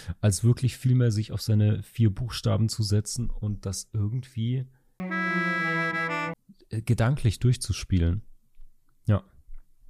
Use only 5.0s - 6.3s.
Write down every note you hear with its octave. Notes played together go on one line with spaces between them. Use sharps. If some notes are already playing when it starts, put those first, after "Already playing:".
Already playing: F#3
E4
F3
E3
E3 E4
D4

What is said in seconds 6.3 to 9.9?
äh, gedanklich durchzuspielen. Ja.